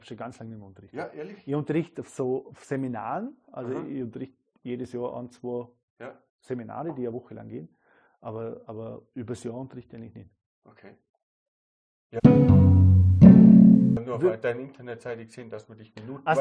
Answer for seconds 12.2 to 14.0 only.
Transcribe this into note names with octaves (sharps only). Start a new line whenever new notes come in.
C#3 B3
F#2
C3 F#3 A3 C4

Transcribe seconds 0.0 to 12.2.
schon ganz lange nicht mehr unterrichtet. Ja, ehrlich? Ich unterrichte auf so auf Seminaren, also Aha. ich unterrichte jedes Jahr an zwei ja. Seminare, die eine Woche lang gehen, aber, aber übers Jahr unterrichte ich eigentlich nicht. Okay. Wir